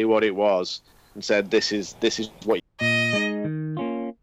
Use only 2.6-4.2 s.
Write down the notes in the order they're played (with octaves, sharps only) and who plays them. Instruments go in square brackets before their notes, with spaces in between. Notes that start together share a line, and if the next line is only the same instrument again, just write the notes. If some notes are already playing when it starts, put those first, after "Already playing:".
[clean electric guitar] A#2 [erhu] D#5
[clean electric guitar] G#3 D#4
D#3
A#3 C#4 F4